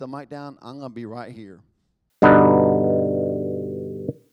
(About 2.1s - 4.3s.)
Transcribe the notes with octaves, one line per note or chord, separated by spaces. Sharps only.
G2 B2 D3 D#4 B4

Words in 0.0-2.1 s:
the mic down, I'm going to be right here.